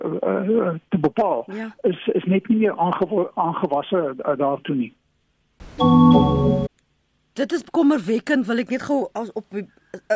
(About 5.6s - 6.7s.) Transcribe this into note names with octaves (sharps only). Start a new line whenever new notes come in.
G2 E3 B3 D4 C#6
D2 C#3 F#3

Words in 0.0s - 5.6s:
uh, te bepaal ja. is is net nie meer aangewa aangewasse uh, daartoe nie.